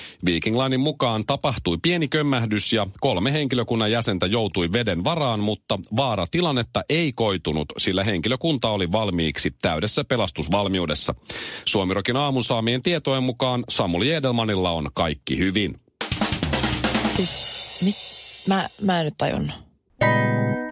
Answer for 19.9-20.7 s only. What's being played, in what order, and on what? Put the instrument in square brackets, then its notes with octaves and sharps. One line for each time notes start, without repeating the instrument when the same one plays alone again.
[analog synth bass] A#2 [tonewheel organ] C#3 G3 G#3 [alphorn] B3 [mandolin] D#4 B5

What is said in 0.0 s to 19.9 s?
Viking Linein mukaan tapahtui pieni kömmähdys ja kolme henkilökunnan jäsentä joutui veden varaan, mutta vaaratilannetta ei koitunut, sillä henkilökunta oli valmiiksi täydessä pelastusvalmiudessa. Suomirokin aamun saamien tietojen mukaan Samuli Edelmanilla on kaikki hyvin. Mä, mä en nyt tajunnut.